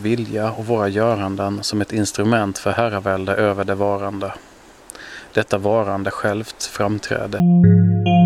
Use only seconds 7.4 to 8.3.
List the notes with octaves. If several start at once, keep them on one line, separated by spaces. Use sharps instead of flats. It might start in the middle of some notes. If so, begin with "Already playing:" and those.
Already playing: F3
G#2
F3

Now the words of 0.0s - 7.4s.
vilja och våra göranden som ett instrument för herravälde över det varande. Detta varande självt framträder